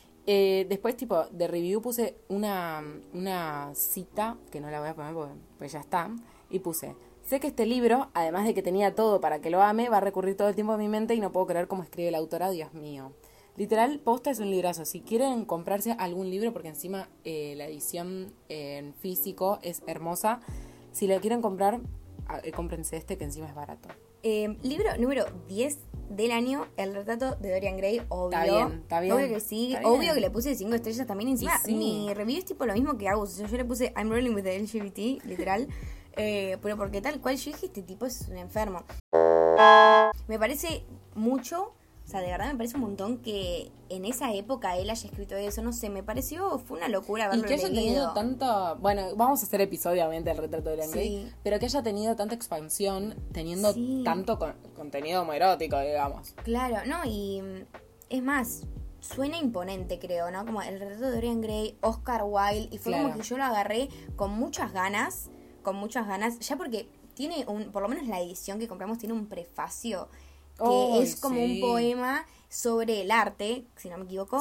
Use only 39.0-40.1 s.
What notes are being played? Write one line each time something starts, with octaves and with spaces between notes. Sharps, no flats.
E2
A3 G#5 C6